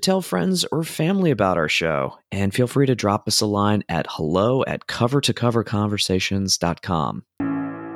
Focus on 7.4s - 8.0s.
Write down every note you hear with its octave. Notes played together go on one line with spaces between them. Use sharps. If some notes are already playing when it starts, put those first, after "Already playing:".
Already playing: A1 E3 C#4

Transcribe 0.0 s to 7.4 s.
tell friends or family about our show, and feel free to drop us a line at hello at cover to cover conversations.com.